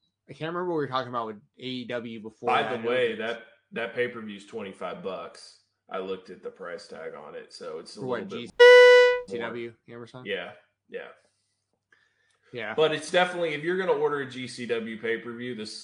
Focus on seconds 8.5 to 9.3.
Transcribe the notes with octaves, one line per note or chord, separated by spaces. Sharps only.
B4